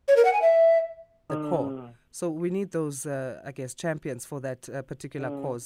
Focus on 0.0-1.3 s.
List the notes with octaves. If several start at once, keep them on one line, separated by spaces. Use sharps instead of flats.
C#5
A#4
F#5
G#5
E5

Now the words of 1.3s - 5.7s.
the core. So we need those, uh, I guess, champions for that uh, particular mm. cause.